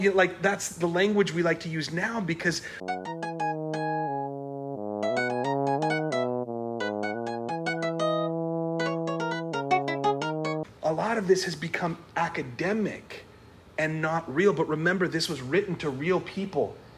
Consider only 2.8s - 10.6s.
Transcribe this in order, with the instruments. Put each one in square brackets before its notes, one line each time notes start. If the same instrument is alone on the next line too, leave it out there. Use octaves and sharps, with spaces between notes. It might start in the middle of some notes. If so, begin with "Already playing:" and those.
Already playing: [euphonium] F#2
[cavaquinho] F#5
[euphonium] E3 [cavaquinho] A#5
[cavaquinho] G#5
[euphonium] D#3 [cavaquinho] G#5
[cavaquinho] G#5
[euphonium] C#3
G#2
[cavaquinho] E5
[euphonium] B2
[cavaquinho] F#5
G#5
[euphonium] C#3 [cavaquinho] A#5
[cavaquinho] G#5
[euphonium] D#3 [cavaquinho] G#5
[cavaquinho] F#5
[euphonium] B2 [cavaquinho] E5
[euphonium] A#2
[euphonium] G#2 [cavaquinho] B4
[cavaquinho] F#5
[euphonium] A#2
[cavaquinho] G#5
[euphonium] E3 [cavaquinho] G#5
[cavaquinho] F#5
E5
D#5
B4
C#5
C#5
A#4
B4
[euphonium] C#3 [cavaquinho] A#4
[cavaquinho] F#4
E4
G#4
[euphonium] D#3 [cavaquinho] A#4
[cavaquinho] C#5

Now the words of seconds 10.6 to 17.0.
a lot of this has become academic and not real. But remember, this was written to real people